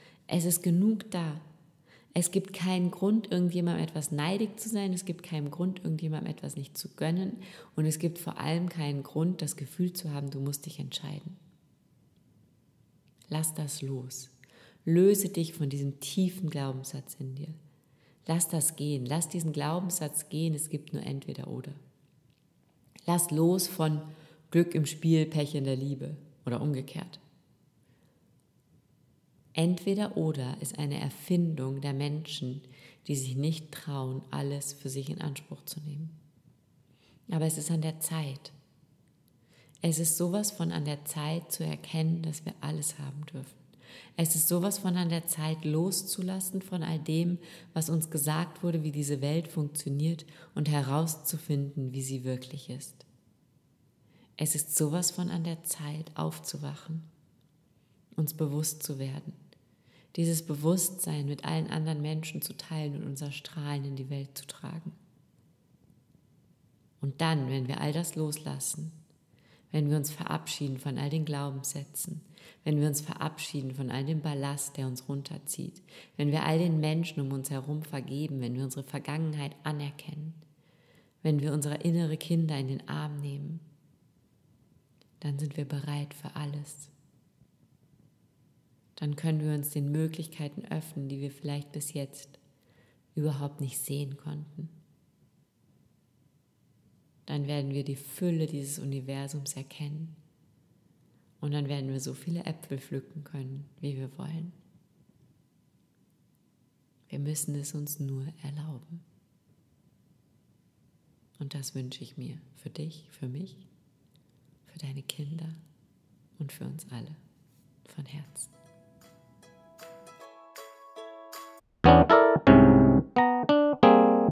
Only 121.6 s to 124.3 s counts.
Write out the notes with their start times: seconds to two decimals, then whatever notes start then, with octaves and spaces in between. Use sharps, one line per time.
121.84 E2 B3 C#4 D4
122.10 E4 A4 A#4 D5
122.47 C2 G#2 C3 C#4
123.16 B3 A#5
123.49 D4
123.83 G3 A#3 C4 G#4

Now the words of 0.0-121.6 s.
Es ist genug da. Es gibt keinen Grund, irgendjemandem etwas neidig zu sein. Es gibt keinen Grund, irgendjemandem etwas nicht zu gönnen. Und es gibt vor allem keinen Grund, das Gefühl zu haben, du musst dich entscheiden. Lass das los. Löse dich von diesem tiefen Glaubenssatz in dir. Lass das gehen. Lass diesen Glaubenssatz gehen. Es gibt nur entweder oder. Lass los von Glück im Spiel, Pech in der Liebe oder umgekehrt. Entweder oder ist eine Erfindung der Menschen, die sich nicht trauen, alles für sich in Anspruch zu nehmen. Aber es ist an der Zeit. Es ist sowas von an der Zeit zu erkennen, dass wir alles haben dürfen. Es ist sowas von an der Zeit loszulassen von all dem, was uns gesagt wurde, wie diese Welt funktioniert und herauszufinden, wie sie wirklich ist. Es ist sowas von an der Zeit aufzuwachen, uns bewusst zu werden, dieses Bewusstsein mit allen anderen Menschen zu teilen und unser Strahlen in die Welt zu tragen. Und dann, wenn wir all das loslassen, wenn wir uns verabschieden von all den Glaubenssätzen, wenn wir uns verabschieden von all dem Ballast, der uns runterzieht, wenn wir all den Menschen um uns herum vergeben, wenn wir unsere Vergangenheit anerkennen, wenn wir unsere innere Kinder in den Arm nehmen, dann sind wir bereit für alles. Dann können wir uns den Möglichkeiten öffnen, die wir vielleicht bis jetzt überhaupt nicht sehen konnten dann werden wir die Fülle dieses Universums erkennen. Und dann werden wir so viele Äpfel pflücken können, wie wir wollen. Wir müssen es uns nur erlauben. Und das wünsche ich mir für dich, für mich, für deine Kinder und für uns alle von Herzen.